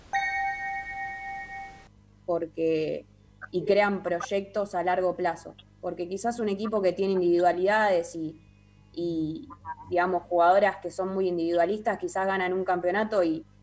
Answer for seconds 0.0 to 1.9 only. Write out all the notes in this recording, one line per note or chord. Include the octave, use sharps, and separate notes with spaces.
G5 A#6 C#7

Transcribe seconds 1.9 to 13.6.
porque y crean proyectos a largo plazo porque quizás un equipo que tiene individualidades y, digamos, jugadoras que son muy individualistas, quizás ganan un campeonato y